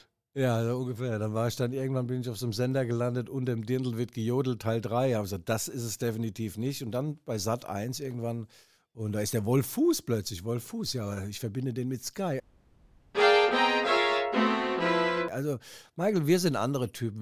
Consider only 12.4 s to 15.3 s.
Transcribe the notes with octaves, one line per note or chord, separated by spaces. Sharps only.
G#4 A#4 D5 F5 G5 A5
B3 C4 G#4 D#5 G5 A#5
F4 G#4 A#4 C#5 E5 F5
A3 B3 C4 F#4
F3 E4 B4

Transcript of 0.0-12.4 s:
Ja, so ungefähr. Dann war ich dann irgendwann bin ich auf so einem Sender gelandet, unter dem Dirndl wird gejodelt, Teil 3. Ich habe gesagt, das ist es definitiv nicht. Und dann bei Sat 1 irgendwann, und da ist der Wolf Fuß plötzlich. Wolf Fuß, ja, ich verbinde den mit Sky.